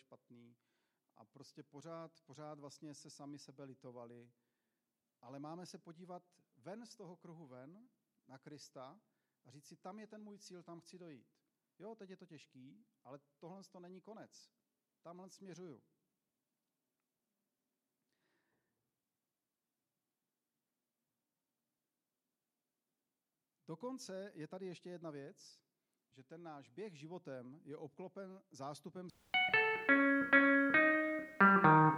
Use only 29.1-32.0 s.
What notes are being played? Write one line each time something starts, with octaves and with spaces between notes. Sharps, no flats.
F#5
A4
C#4
C#4
D#4
G3
D#3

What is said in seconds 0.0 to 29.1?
špatný a prostě pořád, pořád vlastně se sami sebe litovali, ale máme se podívat ven z toho kruhu ven na Krista a říct si, tam je ten můj cíl, tam chci dojít. Jo, teď je to těžký, ale tohle to není konec. Tamhle směřuju. Dokonce je tady ještě jedna věc, že ten náš běh životem je obklopen zástupem